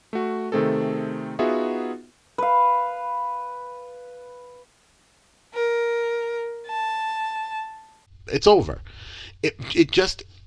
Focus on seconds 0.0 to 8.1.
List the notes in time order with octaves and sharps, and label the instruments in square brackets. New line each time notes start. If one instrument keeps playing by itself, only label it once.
[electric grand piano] A3 F#4
C3 D#3 A3 C4 G#4 A4
B3 D#4 F4 F#4 G#4 E5
[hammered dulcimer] B4 F5
[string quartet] A#4
A5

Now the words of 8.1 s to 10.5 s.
It's over. It it just